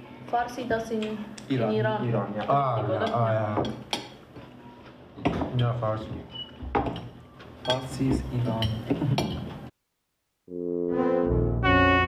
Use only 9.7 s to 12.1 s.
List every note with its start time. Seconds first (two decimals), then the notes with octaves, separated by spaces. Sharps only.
10.50 F2
10.92 B3 C4
11.28 A#1 D#2
11.64 F2 C#4 F#4